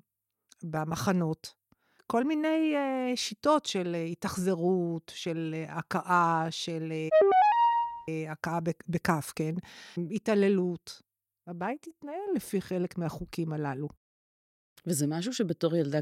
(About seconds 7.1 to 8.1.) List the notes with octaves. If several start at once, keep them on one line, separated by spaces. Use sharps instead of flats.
D#5
G4
F#5
G#5
A#5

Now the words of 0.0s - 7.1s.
במחנות כל מיני uh, שיטות של uh, התאכזרות, של uh, הכאה, של